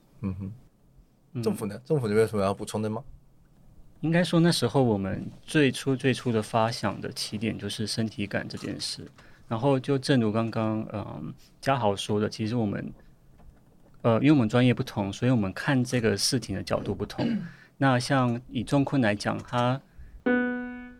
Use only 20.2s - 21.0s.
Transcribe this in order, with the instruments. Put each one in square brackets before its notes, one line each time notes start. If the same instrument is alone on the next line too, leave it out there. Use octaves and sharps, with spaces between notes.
[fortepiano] B3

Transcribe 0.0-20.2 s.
嗯哼，政府呢？政府有没有什么要补充的吗？应该说那时候我们最初最初的发想的起点就是身体感这件事，然后就正如刚刚嗯嘉豪说的，其实我们呃因为我们专业不同，所以我们看这个事情的角度不同。那像以仲坤来讲，他